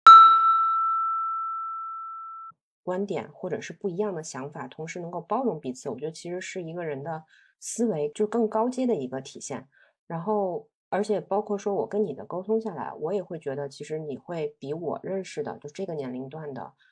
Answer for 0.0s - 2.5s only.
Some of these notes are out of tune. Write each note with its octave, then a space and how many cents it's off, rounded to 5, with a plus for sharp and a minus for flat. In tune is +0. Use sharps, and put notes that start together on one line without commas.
E6 +15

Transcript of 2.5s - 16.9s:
观点或者是不一样的想法，同时能够包容彼此，我觉得其实是一个人的思维就更高阶的一个体现。然后。而且包括说，我跟你的沟通下来，我也会觉得，其实你会比我认识的就这个年龄段的